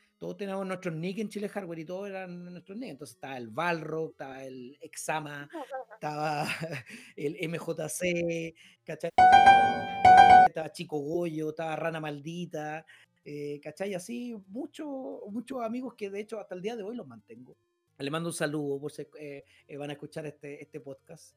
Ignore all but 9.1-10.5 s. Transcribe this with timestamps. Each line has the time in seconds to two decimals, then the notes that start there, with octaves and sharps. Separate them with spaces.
9.18 F#5
9.33 G5
9.46 G5
10.05 F#5
10.17 G5
10.30 F#5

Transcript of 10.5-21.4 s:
Estaba Chico Goyo, estaba Rana Maldita, eh, ¿cachai? Así, muchos muchos amigos que de hecho hasta el día de hoy los mantengo. Le mando un saludo por si eh, eh, van a escuchar este, este podcast.